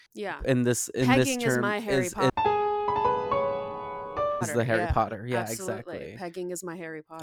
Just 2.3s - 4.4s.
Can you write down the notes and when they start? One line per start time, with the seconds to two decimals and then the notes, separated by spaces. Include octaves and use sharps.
2.37 A5
2.45 G#4 G#5
2.88 B5
2.96 A5
3.04 B4 B5
3.31 C#5 C#6
4.17 D5 D6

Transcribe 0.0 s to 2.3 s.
Yeah. In this, in Pegging this term, is my Harry is, Potter.